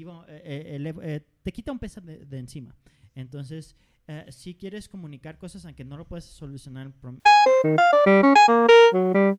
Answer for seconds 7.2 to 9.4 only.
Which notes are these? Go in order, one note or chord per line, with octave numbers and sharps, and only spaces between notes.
G#5
C5
D#3
F5
D5
G3
C#4
G#5
A#3
A#4
F#3
G3